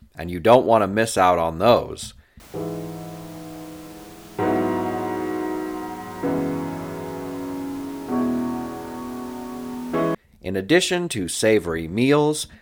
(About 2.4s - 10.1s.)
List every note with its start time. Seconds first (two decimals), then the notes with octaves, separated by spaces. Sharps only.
2.54 G#2 E3 G#3
4.39 G#2 F#3 B3 E4
6.23 F#2 C#3 E3 G#3 B3
8.08 E2 B2 G#3 C#4 E4
9.93 E3 G#3 C#4 E4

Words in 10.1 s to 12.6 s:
In addition to savory meals,